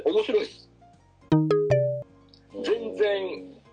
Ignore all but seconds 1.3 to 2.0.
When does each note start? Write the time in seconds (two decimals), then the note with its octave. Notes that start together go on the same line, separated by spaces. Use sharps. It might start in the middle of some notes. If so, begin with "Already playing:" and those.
1.32 D#3 D#4
1.51 G#4
1.70 C3 D5